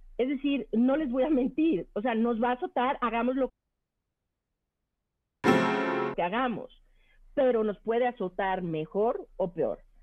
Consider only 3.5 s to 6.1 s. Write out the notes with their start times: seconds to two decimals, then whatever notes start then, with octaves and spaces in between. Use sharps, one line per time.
5.44 C#3 F3 F#3 A3 C4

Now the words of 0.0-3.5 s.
es decir, no les voy a mentir, o sea, nos va a azotar, hagamos lo